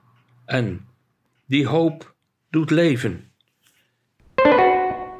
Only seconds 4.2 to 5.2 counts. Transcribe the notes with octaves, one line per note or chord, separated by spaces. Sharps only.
C5
D4
B4
F#4